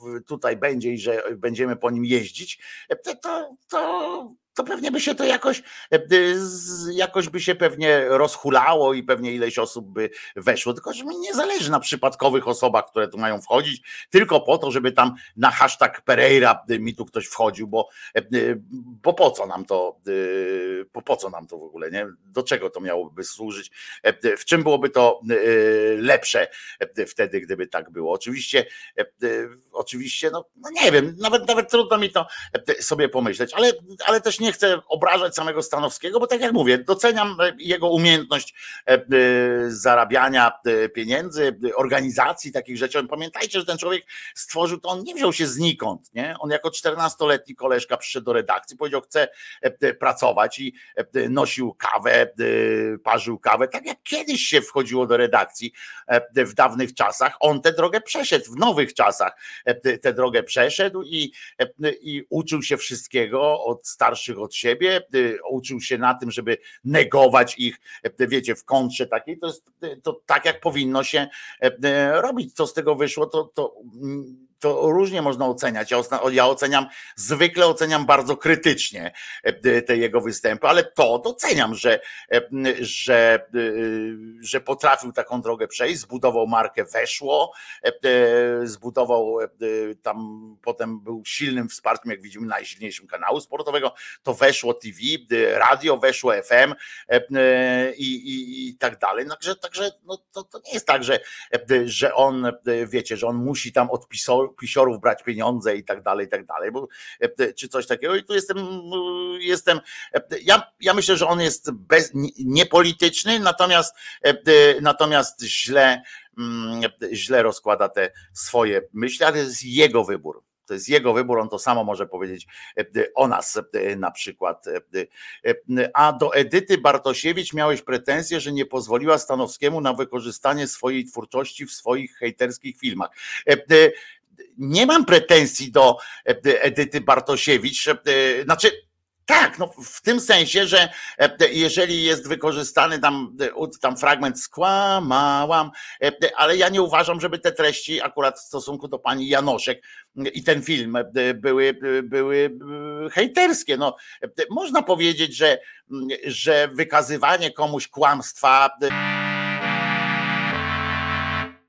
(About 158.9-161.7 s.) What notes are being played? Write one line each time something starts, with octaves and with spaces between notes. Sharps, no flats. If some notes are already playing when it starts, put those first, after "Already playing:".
Already playing: C#3 G3 D4
C#3 E3 G3 A#3 D4
F2 D3 A3